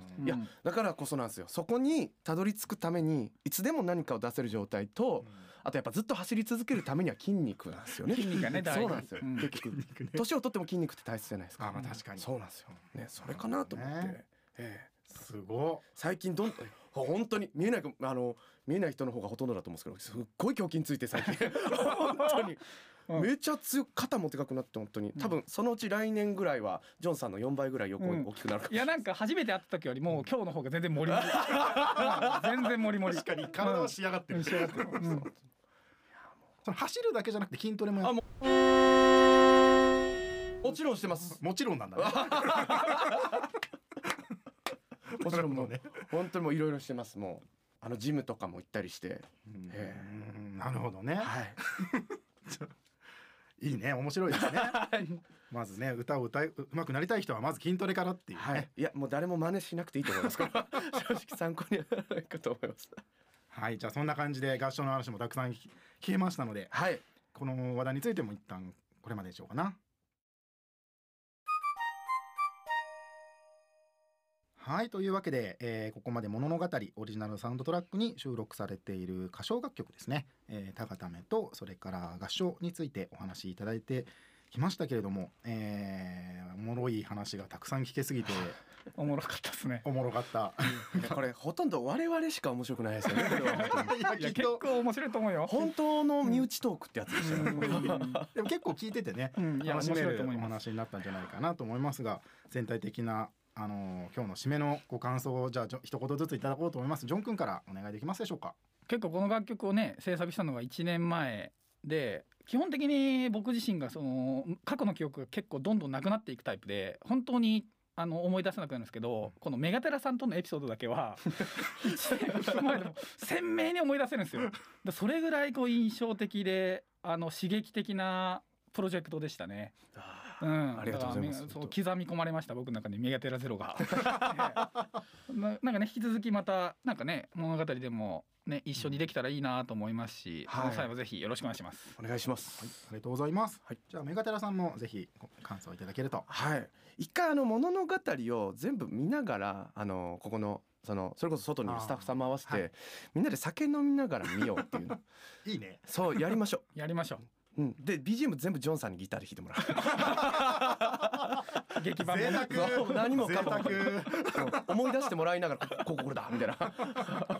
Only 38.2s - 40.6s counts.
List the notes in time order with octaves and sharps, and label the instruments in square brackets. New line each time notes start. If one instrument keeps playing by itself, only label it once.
[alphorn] C4 [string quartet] F#4 E5 A#6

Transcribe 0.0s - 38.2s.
ます、うんいやだからこそなんですよ。そこにたどり着くためにいつでも何かを出せる状態と、あとやっぱずっと走り続けるためには筋肉なんですよね。筋肉がね大事。そうなんですよ、うん。結局。年を取っても筋肉って大切じゃないですか。あまあ確かに。そうなんですよ。ねそれかなと思って、ね。ええ。すご最近どん本当に見えないあの見えない人の方がほとんどだと思うんですけどすっごい胸筋ついて最近。本当に。うん。めちゃ強く肩もでかくなって本当に。多分そのうち来年ぐらいはジョンさんの4倍ぐらい横に大きくなるかもしれない。いやなんか初めて会った時よりも今日の方が全然モリモリ。う ん全然モリモリ。確かに体は仕上がってる、仕上がってるうん。その走るだけじゃなくて筋トレもやってる。